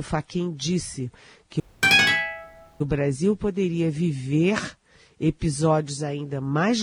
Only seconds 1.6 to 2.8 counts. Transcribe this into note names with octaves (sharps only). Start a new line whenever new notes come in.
G5
G#5
F#5
E5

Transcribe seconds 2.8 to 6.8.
o Brasil poderia viver episódios ainda mais